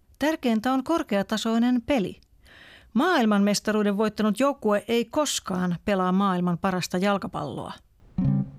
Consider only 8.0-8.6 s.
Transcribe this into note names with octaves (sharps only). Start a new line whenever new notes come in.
C#3 F#3 G3 C4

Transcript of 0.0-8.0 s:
Tärkeintä on korkeatasoinen peli. Maailmanmestaruuden voittanut joukkue ei koskaan pelaa maailman parasta jalkapalloa.